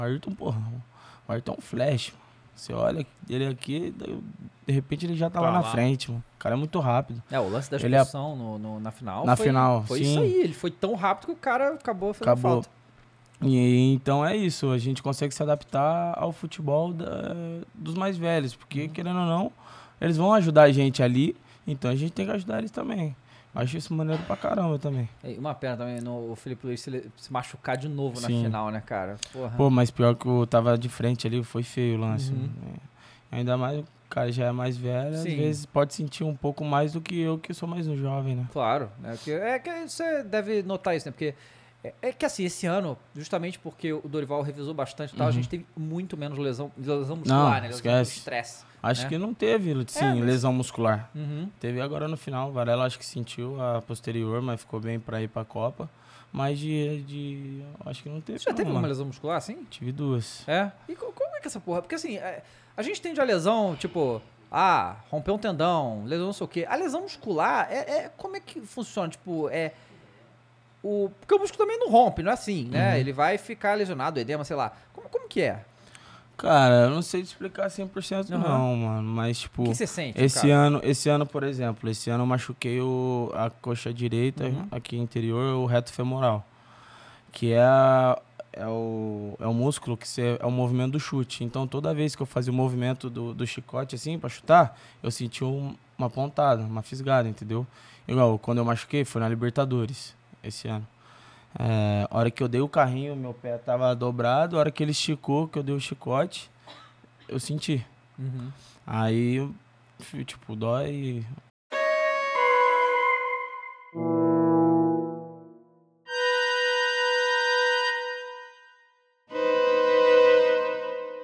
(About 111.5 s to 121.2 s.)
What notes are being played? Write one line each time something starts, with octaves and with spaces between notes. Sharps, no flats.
C#5 D#5
B4 B5 C6
A#2 E3
B4 A#5 G6
D#4 B4 C5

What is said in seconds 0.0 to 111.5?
O Ayrton, porra, o Ayrton é um flash. mano. Você olha ele aqui, de repente ele já tá, Tá lá na lá. frente, mano. O cara é muito rápido. É, o lance da Ele expulsão no, no- na final. Na foi, final, Foi sim. isso aí. Ele foi tão rápido que o cara acabou fazendo Acabou. falta. E então é isso, a gente consegue se adaptar ao futebol da- dos mais velhos, porque Uhum. querendo ou não, eles vão ajudar a gente ali, então a gente tem que ajudar eles também. Acho isso maneiro pra caramba também. E uma pena também no o Felipe Luiz se, se machucar de novo na Sim. final, né, cara? Porra. Pô, mas pior que eu tava de frente ali, foi feio o lance. Uhum. né? Ainda mais o cara já é mais velho, às Sim. vezes pode sentir um pouco mais do que eu, que sou mais um jovem, né? Claro, né? Porque é que você deve notar isso, né? Porque é, é que assim, esse ano, justamente porque o Dorival revisou bastante e tal, a Uhum. gente teve muito menos lesão, lesão muscular, Não, né? Lesão esquece. estresse. Acho É. que não teve, sim, mas- lesão muscular. Uhum. Teve agora no final, o Varela acho que sentiu a posterior, mas ficou bem pra ir pra Copa. Mas de. de acho que não teve. Você já não, teve uma lesão muscular assim? Tive duas. É. E co- como é que é essa porra? Porque assim, é, a gente tende a lesão, tipo, ah, rompeu um tendão, lesão não sei o quê. A lesão muscular, é, é- como é que funciona? Tipo, é. O, porque o músculo também não rompe, não é assim, né? Uhum. Ele vai ficar lesionado, edema, sei lá. Como, como que é? Cara, eu não sei te explicar 100% Aham. não, mano. Mas, O tipo. que você sente? Esse cara? ano, esse ano, por exemplo, esse ano eu machuquei o, a coxa direita, Uhum. aqui interior, o reto femoral. Que é, a- é, o, é o músculo que você, é o movimento do chute. Então toda vez que eu fazia o movimento do, do chicote assim pra chutar, eu sentia um- uma pontada, uma fisgada, entendeu? Igual quando eu machuquei foi na Libertadores esse ano. É, a hora que eu dei o carrinho, meu pé tava dobrado, a hora que ele esticou, que eu dei o chicote, eu senti. Uhum. Aí, tipo, dói